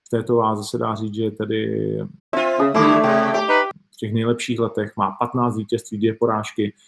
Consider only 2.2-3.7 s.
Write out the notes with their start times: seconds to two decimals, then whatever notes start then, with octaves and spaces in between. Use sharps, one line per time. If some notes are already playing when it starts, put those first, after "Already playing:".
2.33 C4 F4 E5
2.60 C#3 D#6
2.74 D3 G3 A3 E4 C6 D6
3.04 C3 G5
3.34 G4 G5 D6
3.49 D#4 B4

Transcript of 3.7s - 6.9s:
v těch nejlepších letech má 15 vítězství, dvě porážky.